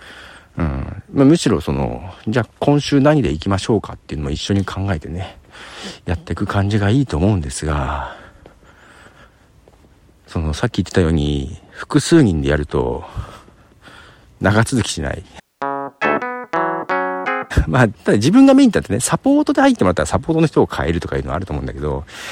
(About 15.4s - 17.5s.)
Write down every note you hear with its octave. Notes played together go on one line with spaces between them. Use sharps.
C#3
D2 G#2 A3 A4 E5 G#5
B3
E3 F#3
F#3 C#4
C4 G#4 F#5